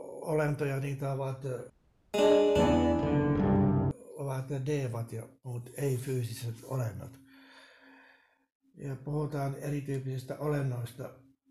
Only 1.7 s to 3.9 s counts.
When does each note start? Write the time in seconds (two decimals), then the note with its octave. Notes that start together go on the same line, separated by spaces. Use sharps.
2.14 G#3 D4
2.56 E2 E3 B3 D4
2.99 F#1 D3
3.35 F#1 C2 G2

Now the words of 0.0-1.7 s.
olentoja, niitä ovat,